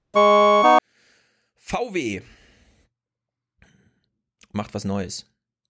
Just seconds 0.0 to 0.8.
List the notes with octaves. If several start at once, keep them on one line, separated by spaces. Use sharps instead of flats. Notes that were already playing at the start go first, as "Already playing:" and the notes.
G#3 C#6
B3 D#4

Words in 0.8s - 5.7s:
VW macht was Neues.